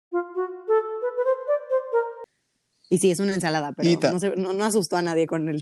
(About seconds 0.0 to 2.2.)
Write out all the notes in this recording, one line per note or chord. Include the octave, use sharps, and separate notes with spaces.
F4
F#4
A4
B4
B4
C5
D5
C5
A#4